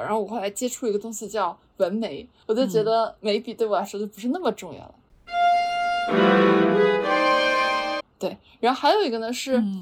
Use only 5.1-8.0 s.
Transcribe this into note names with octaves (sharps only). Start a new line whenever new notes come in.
F5
E3 F3 G3 A3 F#4
G#4 B4
D#4 C5 D5 G5 C6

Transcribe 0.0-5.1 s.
然后我后来接触一个东西叫纹眉，我就觉得眉笔对我来说就不是那么重要了。